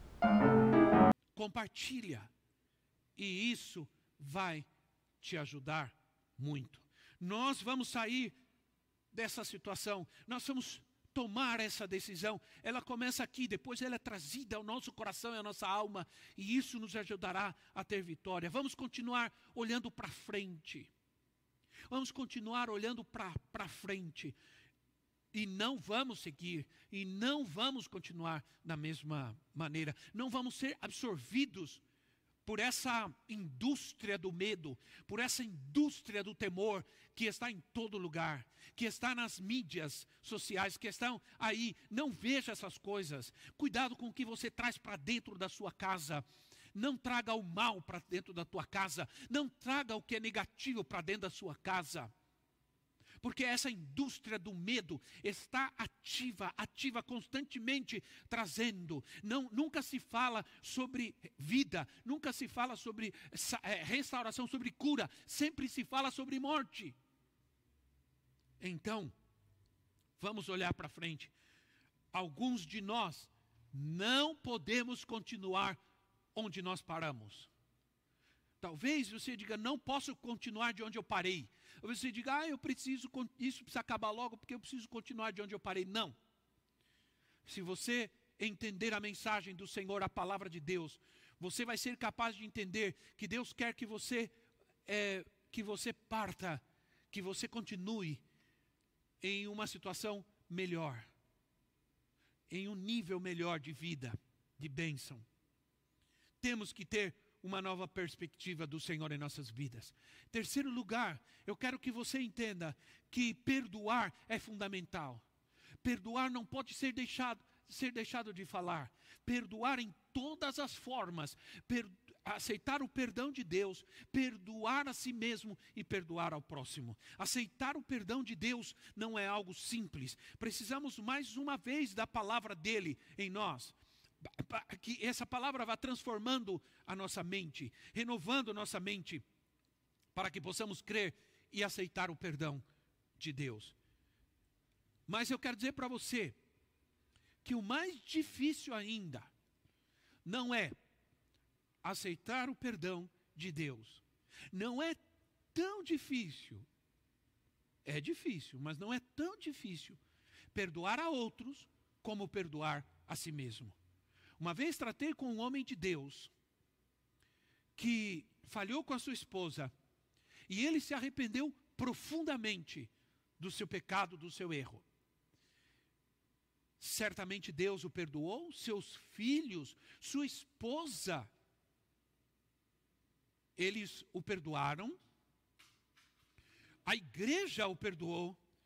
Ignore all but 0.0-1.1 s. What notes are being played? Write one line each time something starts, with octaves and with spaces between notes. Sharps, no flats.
G#2 F5
A1 C3 A4
D#4 E4 G4 G#4
C#2 F#2 A2